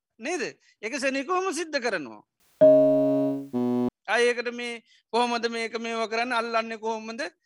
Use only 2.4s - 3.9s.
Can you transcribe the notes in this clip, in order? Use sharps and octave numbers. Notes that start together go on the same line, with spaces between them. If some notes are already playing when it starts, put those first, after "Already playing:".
C#3 D#5
B2